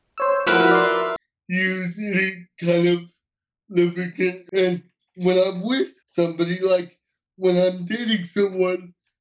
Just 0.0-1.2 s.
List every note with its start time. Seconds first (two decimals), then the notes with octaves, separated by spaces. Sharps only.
0.18 C5 C#5 E6
0.47 F3 E4 F#4 A#4 B4 E5
0.71 D5 C6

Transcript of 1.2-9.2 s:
use any kind of lubricant. And when I'm with somebody, like when I'm dating someone,